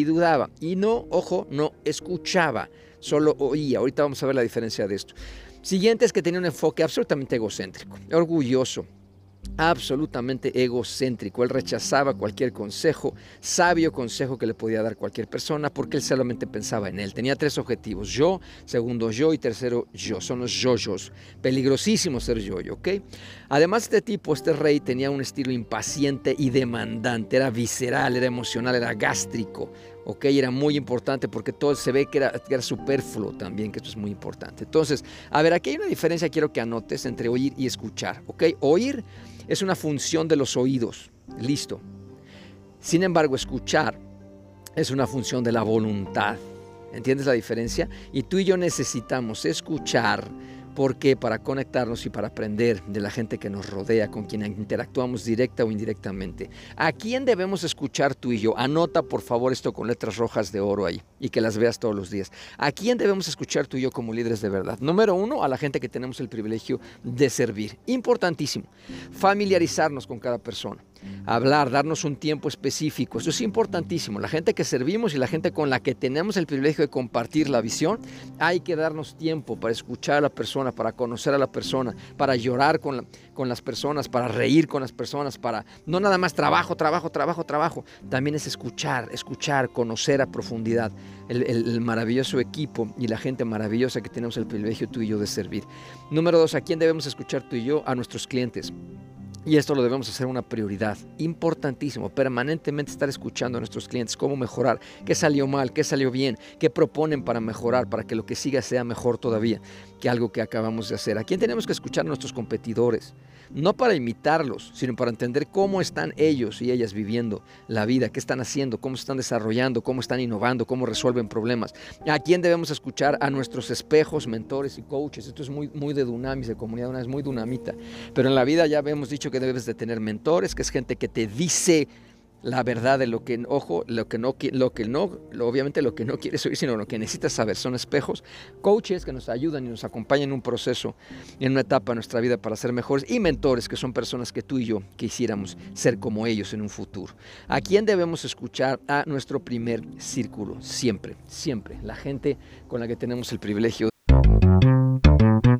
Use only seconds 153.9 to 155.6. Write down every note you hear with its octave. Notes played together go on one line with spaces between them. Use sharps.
C2
G#1
F#2
C3
D2
A2
B2